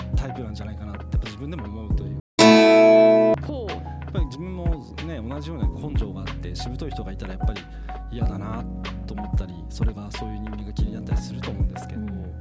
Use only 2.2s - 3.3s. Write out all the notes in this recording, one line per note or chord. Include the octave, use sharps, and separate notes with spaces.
B2 A3 E4